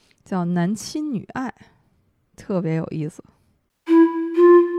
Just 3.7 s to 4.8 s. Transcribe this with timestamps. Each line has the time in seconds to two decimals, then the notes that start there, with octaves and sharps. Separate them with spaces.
3.88 E4
4.36 F4